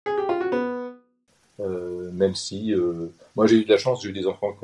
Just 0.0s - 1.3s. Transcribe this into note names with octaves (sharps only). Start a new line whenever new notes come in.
G#4
G4
F4
F#4
B3